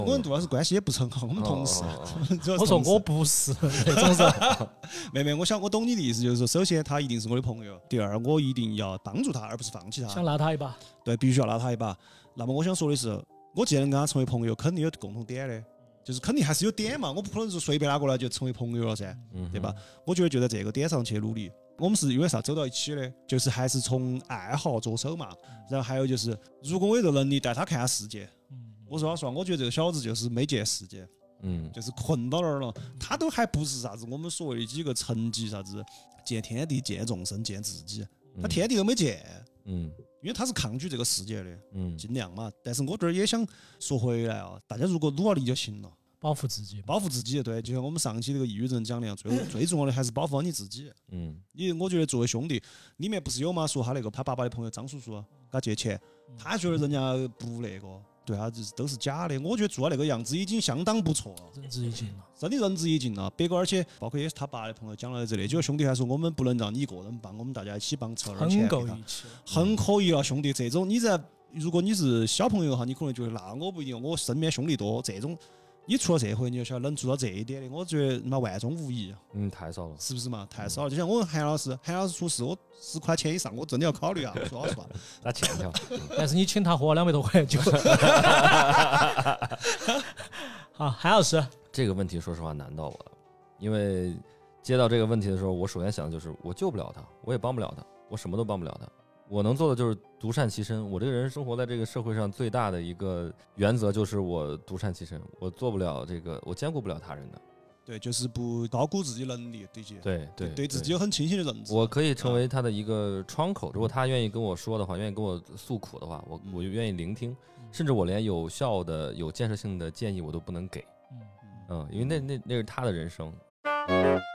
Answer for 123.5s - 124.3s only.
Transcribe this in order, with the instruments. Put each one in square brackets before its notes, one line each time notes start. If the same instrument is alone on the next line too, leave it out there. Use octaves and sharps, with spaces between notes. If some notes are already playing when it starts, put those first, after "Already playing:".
[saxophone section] D4
[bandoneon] F#2 [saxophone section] C#5
[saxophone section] C#3
F5